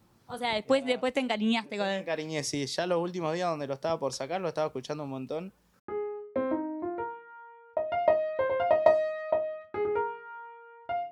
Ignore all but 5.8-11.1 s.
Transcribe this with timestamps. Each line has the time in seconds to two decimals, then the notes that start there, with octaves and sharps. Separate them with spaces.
5.88 G#4
6.36 C4
6.51 D#4
6.82 F4
6.98 A#4
7.77 D#5
7.92 F5
8.08 D#5
8.39 C5
8.50 C5
8.60 F5
8.71 D#5
8.86 D#5
9.32 D#5
9.74 G#4
9.85 G#4
9.95 A#4
10.89 F5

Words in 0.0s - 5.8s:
O sea, después, después te encariñaste con Me él. encariñé, sí. Ya los últimos días donde lo estaba por sacar, lo estaba escuchando un montón.